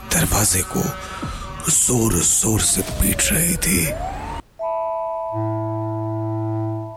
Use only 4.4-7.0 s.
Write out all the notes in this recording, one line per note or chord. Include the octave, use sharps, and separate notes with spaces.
E5 A5 B5
A2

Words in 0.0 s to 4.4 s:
दरवाजे को ज़ोर ज़ोर से पीट रही थी